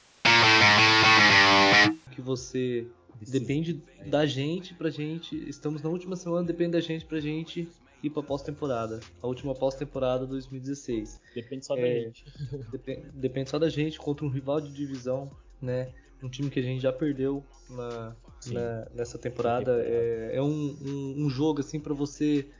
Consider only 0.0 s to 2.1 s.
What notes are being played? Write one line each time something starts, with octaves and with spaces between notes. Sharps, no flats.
A#2
A2
G#2
A2
A2
G#2
G2
G#2